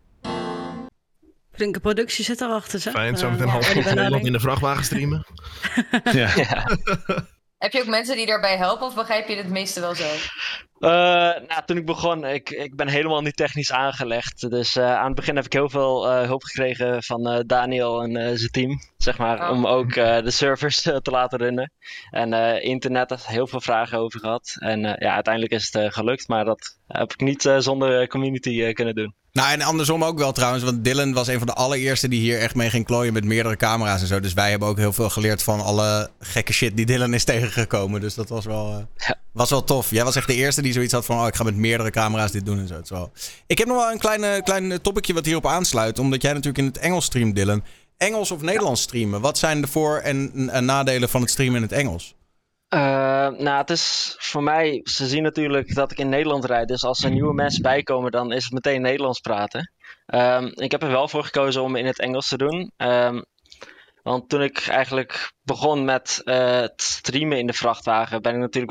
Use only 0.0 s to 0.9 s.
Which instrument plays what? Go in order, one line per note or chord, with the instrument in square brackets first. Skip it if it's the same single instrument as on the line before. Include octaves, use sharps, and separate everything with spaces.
[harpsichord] F2 D#3 A3 [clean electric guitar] F3 A#3 [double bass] C4